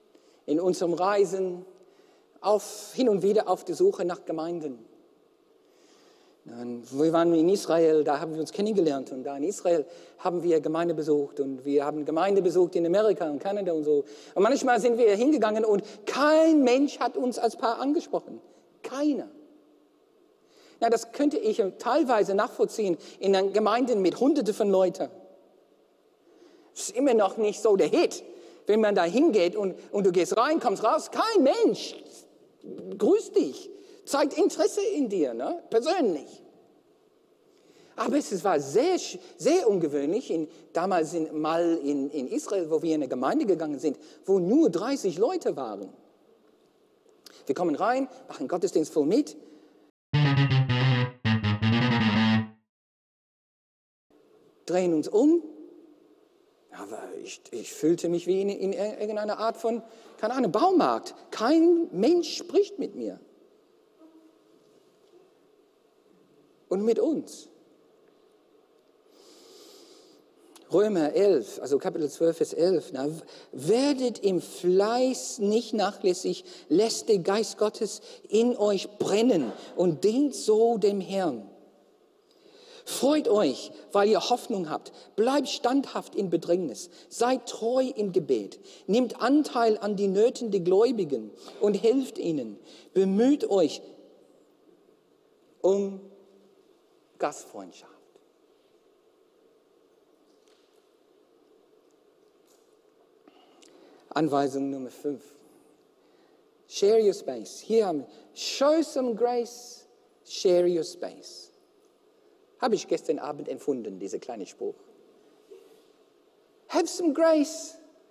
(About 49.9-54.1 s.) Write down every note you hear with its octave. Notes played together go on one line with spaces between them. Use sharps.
D3
C#3
C#3
C3
B2
C3
B2
A2
G#2
A2
A#2
B2
A#2
A2
G#2
A2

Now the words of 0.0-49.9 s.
in unserem Reisen auf, hin und wieder auf der Suche nach Gemeinden. Wir waren in Israel, da haben wir uns kennengelernt und da in Israel haben wir Gemeinde besucht und wir haben Gemeinde besucht in Amerika und Kanada und so. Und manchmal sind wir hingegangen und kein Mensch hat uns als Paar angesprochen. Keiner. Ja, das könnte ich teilweise nachvollziehen in Gemeinden mit Hunderten von Leuten. Das ist immer noch nicht so der Hit wenn man da hingeht und, und du gehst rein, kommst raus, kein Mensch grüßt dich, zeigt Interesse in dir, ne? persönlich. Aber es war sehr, sehr ungewöhnlich, in, damals in, mal in, in Israel, wo wir in eine Gemeinde gegangen sind, wo nur 30 Leute waren. Wir kommen rein, machen Gottesdienst voll mit,